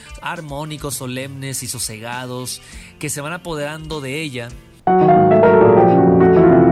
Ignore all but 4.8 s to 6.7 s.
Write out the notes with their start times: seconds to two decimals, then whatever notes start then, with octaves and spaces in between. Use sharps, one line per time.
4.87 F#3 F#5
5.01 D#3
5.08 F5
5.16 G#2
5.31 A3 E5
5.43 F#3 A#4
5.53 A4
5.61 A#2 G#4
5.76 F3 G4
5.91 C#3
5.98 F#4
6.06 F2
6.20 A3 F#4
6.35 E3 E4
6.43 F4
6.50 C3